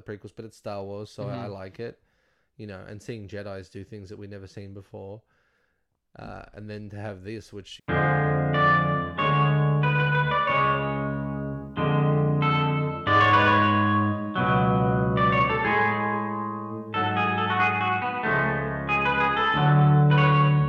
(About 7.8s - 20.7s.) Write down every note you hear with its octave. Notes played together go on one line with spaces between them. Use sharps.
F2 D3 F3 G#3
D5
D2 D3 G#3 C#5
B4
B4
B4
D5
C#2 C#3 G#3 C#5
F2 D3 G#3
A4
G#2 G#3 D5
C#5
B4
C#5
C#2 B2 F#3
D5
C#5
A4
A2 G#3 G#4
G#2 F#3 A4
G#4
A4
F#4
G#4
F#4
B3
C#2 C#3 F3 G#3 A3
G#4
B4
G#4
A4
D2 D3 F#3
B4
C#5